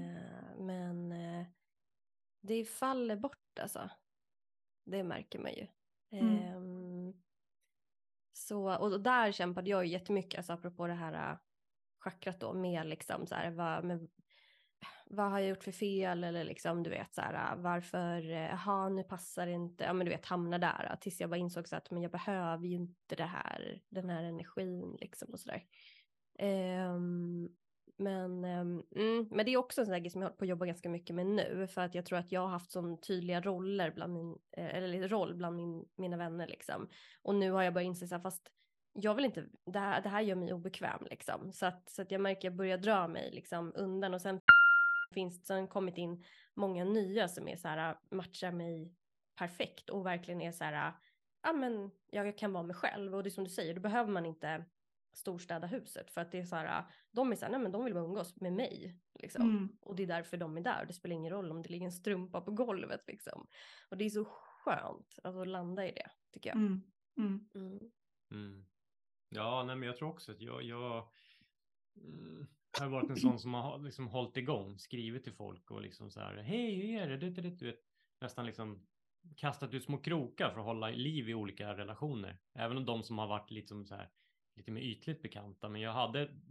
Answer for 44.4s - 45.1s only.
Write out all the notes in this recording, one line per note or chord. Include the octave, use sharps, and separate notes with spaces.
F6